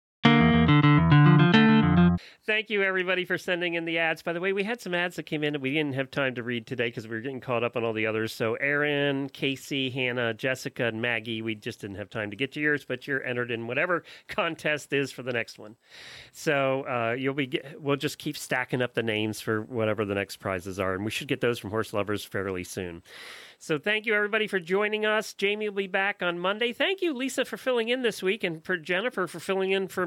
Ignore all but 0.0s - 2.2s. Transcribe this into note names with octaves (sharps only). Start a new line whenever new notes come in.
D3 A#3
E2
E2
D3
D3
E2
D3
F3
F3
D3 A3
D3
F2
F3